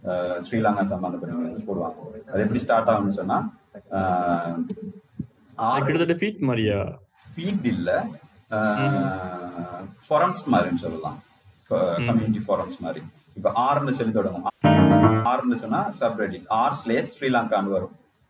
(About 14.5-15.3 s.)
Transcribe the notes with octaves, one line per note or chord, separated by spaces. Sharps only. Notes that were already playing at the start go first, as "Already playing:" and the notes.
G2 D#3 A3 D#4
F#2
G2
A2